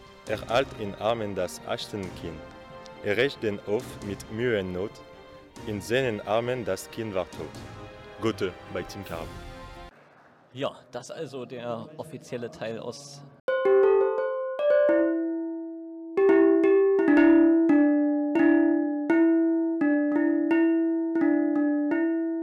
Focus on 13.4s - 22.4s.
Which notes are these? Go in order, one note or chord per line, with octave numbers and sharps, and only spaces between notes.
C5
G4
A4
C5
C5
D5
C5
E4
G4
E4
G4
E4
D4
E4
D4
E4
D4
E4
D4
D4
E4
E4
E4
D4
D4
E4